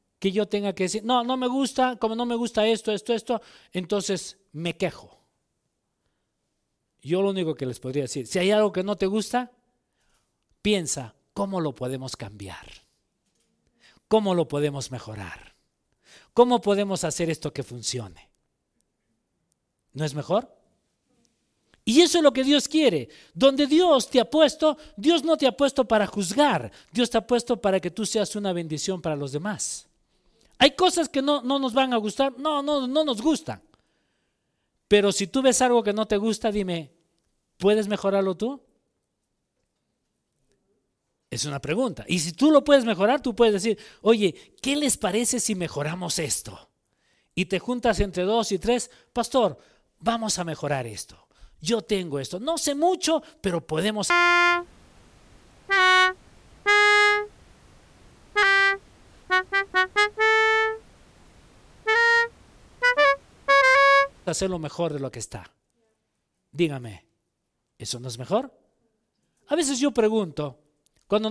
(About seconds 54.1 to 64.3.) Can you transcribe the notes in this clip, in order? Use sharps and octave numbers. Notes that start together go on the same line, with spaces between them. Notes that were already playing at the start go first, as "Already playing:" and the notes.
Already playing: F4
G4
F#4
G#4
G#4
G4
F#4
G4
F#4
G#4
A4
A4
A#4
B4
D5
C#5
C#5
C5
C#5